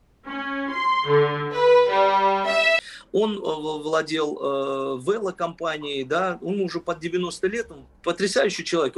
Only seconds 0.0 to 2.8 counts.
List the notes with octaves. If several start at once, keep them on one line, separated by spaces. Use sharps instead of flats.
C#4
C6
D3
B4
G3
E5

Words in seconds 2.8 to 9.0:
Он э, владел э, велокомпанией, да, он уже под 90 лет, он потрясающий человек.